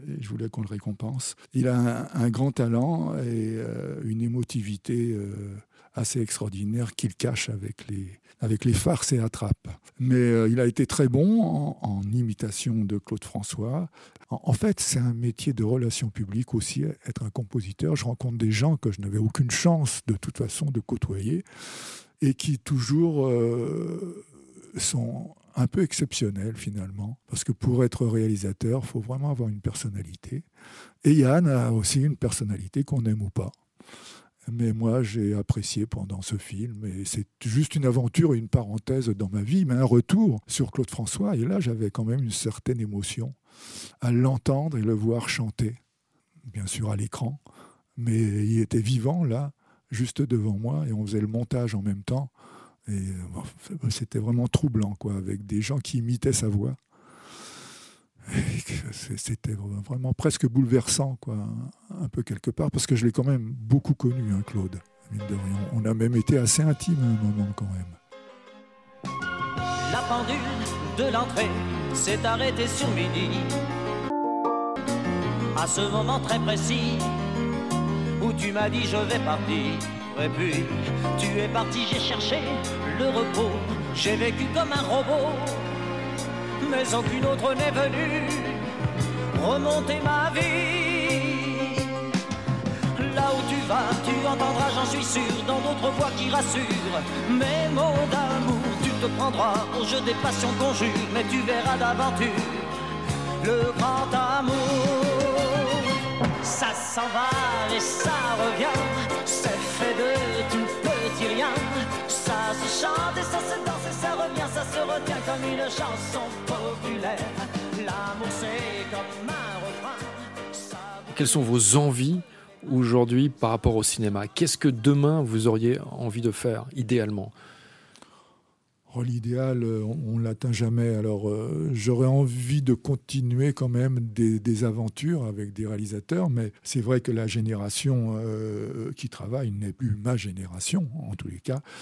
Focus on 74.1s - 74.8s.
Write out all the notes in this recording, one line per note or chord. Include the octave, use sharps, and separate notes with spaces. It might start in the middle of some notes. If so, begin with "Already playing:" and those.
Already playing: D4 F4
A#3
A#3 D6